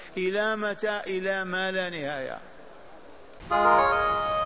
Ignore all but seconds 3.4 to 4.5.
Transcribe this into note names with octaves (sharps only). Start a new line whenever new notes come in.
G#3 F4 G#4
A#4
C#5
D#5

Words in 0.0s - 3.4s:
إلى متى؟ إلى ما لا نهاية.